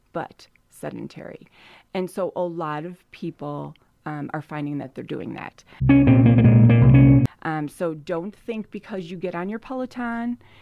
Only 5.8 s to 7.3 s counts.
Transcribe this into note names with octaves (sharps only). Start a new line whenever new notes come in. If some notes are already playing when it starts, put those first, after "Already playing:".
Already playing: C2
C#4
A#2 C4
A#3
A#3
A#2 G#3
A#3
C2
C#4